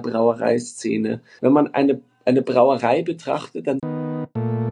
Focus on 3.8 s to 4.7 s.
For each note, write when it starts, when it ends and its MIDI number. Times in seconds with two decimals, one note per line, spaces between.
3.83 4.24 51
3.83 4.24 59
4.35 4.69 46
4.35 4.69 57